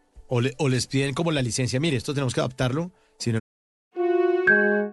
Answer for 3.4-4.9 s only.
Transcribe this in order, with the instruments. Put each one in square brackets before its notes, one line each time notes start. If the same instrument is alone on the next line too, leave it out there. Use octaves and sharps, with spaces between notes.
[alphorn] F4 [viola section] F#4
[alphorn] G#3 [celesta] G6 G#6